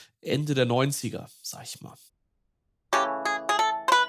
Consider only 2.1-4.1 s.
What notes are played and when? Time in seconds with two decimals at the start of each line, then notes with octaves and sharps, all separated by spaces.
2.93 C#3 E3 A3 C#4 G4
3.25 G#4
3.49 G#4
3.59 A4
3.88 C5
3.92 B4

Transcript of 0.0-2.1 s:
Ende der 90er, sag ich mal.